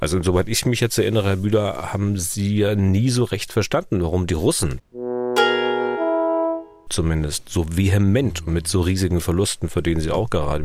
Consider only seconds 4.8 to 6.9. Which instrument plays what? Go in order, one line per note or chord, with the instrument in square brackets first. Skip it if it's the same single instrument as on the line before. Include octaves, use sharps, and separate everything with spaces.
[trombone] B2
[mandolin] G#4 A#4
[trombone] E4